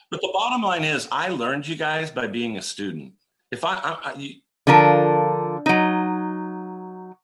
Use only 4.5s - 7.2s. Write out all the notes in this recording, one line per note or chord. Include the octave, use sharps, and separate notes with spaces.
D3 F3 F4 A#4 A5
F#3 D#4